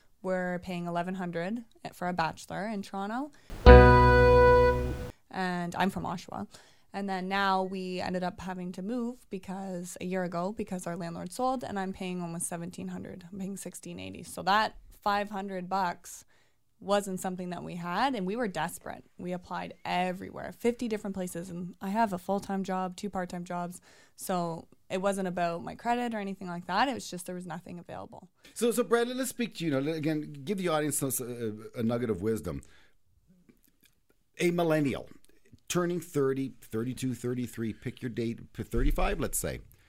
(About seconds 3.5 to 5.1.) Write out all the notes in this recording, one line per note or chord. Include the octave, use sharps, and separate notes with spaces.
C2 B2 B3 B4